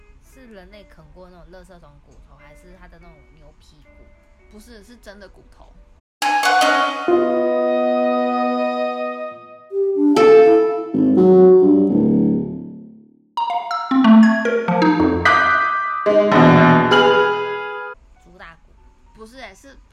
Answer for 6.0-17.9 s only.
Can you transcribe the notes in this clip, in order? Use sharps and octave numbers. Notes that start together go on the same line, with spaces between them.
G#5
F#5 C#6
C#4 D#5
B3 F4 D#5
G4
D4
A4 F5
E4
G#1
F#3
G2
D1
A#5
F5
E6
C4
A3
G#6
A#4
F3
D#4
F2
D6 D#6 F#6 G6 B6
G#3 D#4
A#1 E2 B2
G#4 B4 F6 F#7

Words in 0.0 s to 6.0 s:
是人类啃过那种垃圾桶骨头，还是它的那种牛皮骨、不是是真的骨头，